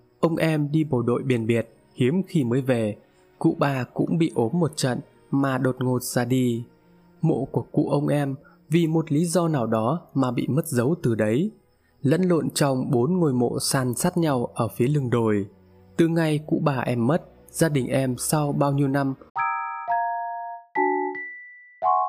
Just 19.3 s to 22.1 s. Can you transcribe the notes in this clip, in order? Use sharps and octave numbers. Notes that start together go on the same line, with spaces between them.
G5 A#5 D#6 E6 G#6 D7
F5 A#5 G#6
D4 F#4 G#5 A5 B6
B6
E5 F#5 G#5 C6 C#6